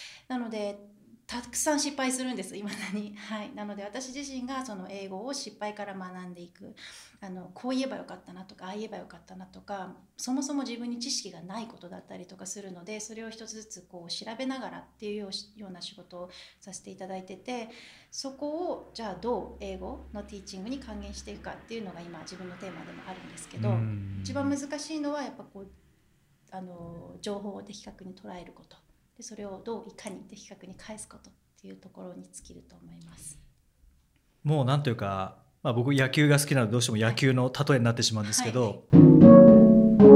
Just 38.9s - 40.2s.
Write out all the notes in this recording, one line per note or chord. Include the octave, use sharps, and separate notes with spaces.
D#3 F3 C4 D4
F#3 A#3 F#4 C#5
A3
G#3 C#4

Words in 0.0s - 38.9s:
なのでたくさん失敗するんですいまだに。はい、なので私自身がその英語を失敗から学んでいくあのこう言えばよかったなとかああ言えばよかったなとかそもそも自分に知識がないことだったりとかするのでそれを一つずつこう調べながらっていうような仕事をさせていただいててそこをじゃあどう英語のティーチングに還元していくかっていうのが今自分のテーマでもあるんですけど一番難しいのはやっぱこうあの情報を的確に捉えること。でそれをどういかに的確に返すことっていうところに尽きると思います。もうなんというか、まあ、僕野球が好きなのでどうしても野球の例えになってしまうんですけど、はいはい。